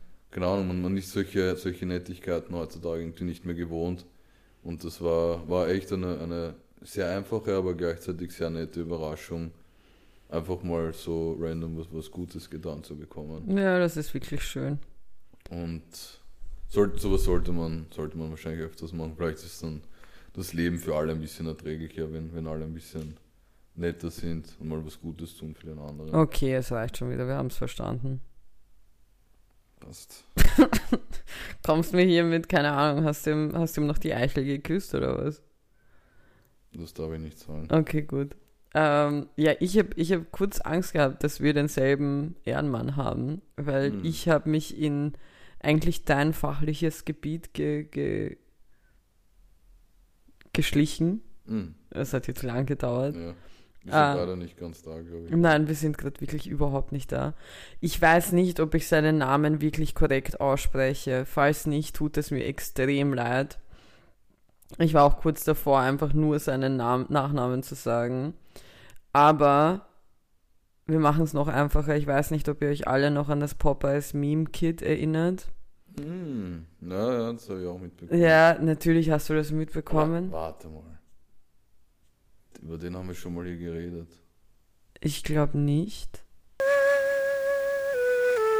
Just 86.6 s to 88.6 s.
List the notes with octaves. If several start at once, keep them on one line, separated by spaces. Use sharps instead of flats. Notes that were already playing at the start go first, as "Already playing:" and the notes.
Already playing: C#5
B4
A4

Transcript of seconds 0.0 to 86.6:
Ahnung, man, man ist solche, solche Nettigkeiten heutzutage irgendwie nicht mehr gewohnt. Und das war, war echt eine, eine sehr einfache, aber gleichzeitig sehr nette Überraschung, einfach mal so random was, was Gutes getan zu bekommen. Ja, das ist wirklich schön. Und sollte, sowas sollte man, sollte man wahrscheinlich öfters machen. Vielleicht ist dann das Leben für alle ein bisschen erträglicher, wenn, wenn alle ein bisschen netter sind und mal was Gutes tun für den anderen. Okay, es reicht schon wieder, wir haben es verstanden. Passt. Kommst mir hier mit, keine Ahnung, hast du ihm, hast du ihm noch die Eichel geküsst oder was? Das darf ich nicht sagen. Okay, gut. Ähm, ja, ich habe ich hab kurz Angst gehabt, dass wir denselben Ehrenmann haben, weil Hm. ich habe mich in eigentlich dein fachliches Gebiet ge, ge, geschlichen. Hm, Es hat jetzt lang gedauert. ja. Wir sind Ah. leider nicht ganz da, glaube ich. Nein, wir sind gerade wirklich überhaupt nicht da. Ich weiß nicht, ob ich seinen Namen wirklich korrekt ausspreche. Falls nicht, tut es mir extrem leid. Ich war auch kurz davor, einfach nur seinen Namen, Nachnamen zu sagen. Aber wir machen es noch einfacher. Ich weiß nicht, ob ihr euch alle noch an das Popeyes Meme Kit erinnert. Hm, ja, ja, das habe ich auch mitbekommen. Ja, natürlich hast du das mitbekommen. Wa- Warte mal. Über den haben wir schon mal hier geredet. Ich glaube nicht.